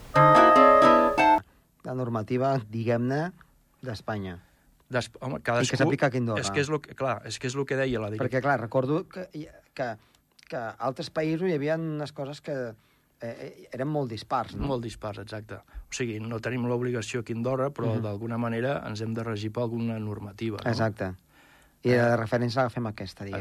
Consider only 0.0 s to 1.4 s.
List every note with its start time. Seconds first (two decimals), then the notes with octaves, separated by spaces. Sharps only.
0.16 D3 D#4 C5 D#5
0.35 A#3 E4 F#4 F5 A5 G#6
0.56 C4 G#4 C#5 D5
0.82 B3 D4 E4
1.18 D#4 C5 E5 F#5 A5